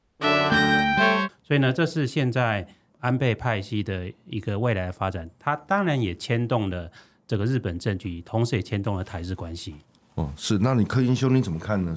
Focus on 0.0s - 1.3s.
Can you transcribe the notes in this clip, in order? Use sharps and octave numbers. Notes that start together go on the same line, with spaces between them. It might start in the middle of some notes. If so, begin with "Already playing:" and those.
F#2 D3 D4 E5
D2 A3 G5 G6 A#6
G3 A3 C5 C#5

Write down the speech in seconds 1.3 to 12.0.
所以呢，这是现在安倍派系的一个未来的发展，他当然也牵动了这个日本政局，同时也牵动了台日关系。哦，是。那你柯英兄你怎么看呢？